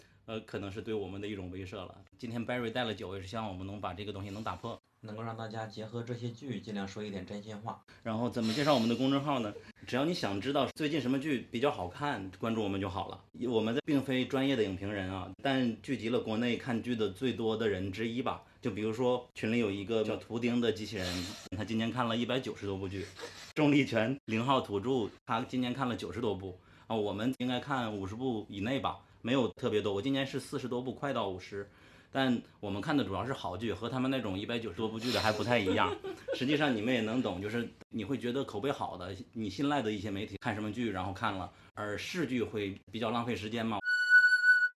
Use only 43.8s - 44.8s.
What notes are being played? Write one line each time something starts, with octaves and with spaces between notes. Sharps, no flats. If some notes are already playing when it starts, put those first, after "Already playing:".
F#6